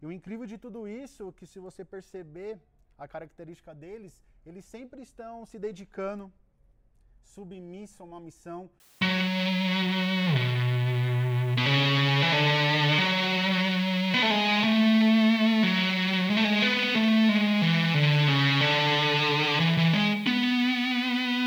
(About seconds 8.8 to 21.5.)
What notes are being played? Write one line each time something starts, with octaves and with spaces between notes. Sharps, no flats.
F#3
B2
B2
C#3
E3
D3
F#3
B3
A3
G#3
A3
F#3
G#3
A3
G#3
B3
A3
G#3
E3
D3
C#3
D3
E3
E3
G#3
B3